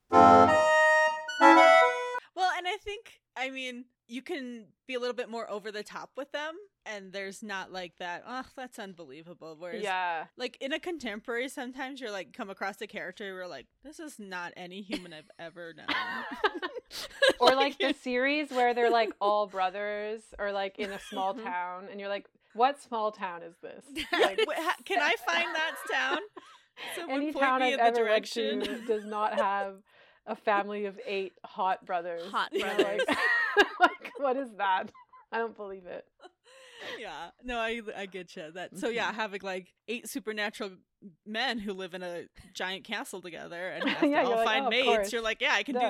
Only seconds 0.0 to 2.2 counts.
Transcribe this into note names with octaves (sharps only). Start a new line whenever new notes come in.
F2 G#2 C4 F4 A4
D#5 A#5
F#6
C#4 E4 E5 A5
E5 F#5 B5
B4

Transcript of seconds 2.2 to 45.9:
Well, and I think, I mean, you can be a little bit more over the top with them, and there's not like that, oh, that's unbelievable. Whereas, Yeah. like in a contemporary, sometimes you're like, come across a character where you're like, this is not any human I've ever known. or like the series where they're like all brothers or like in a small mm-hmm. town and you're like what small town is this like can I find that town? Someone any town i've in the ever direction. to does not have a family of eight hot brothers. Hot brothers. like, like what is that? I don't believe it. Yeah. No i i get you. That so yeah having like eight supernatural men who live in a giant castle together and have Yeah, to you're all like, find "Oh, mates. You're like, yeah, I can Yeah.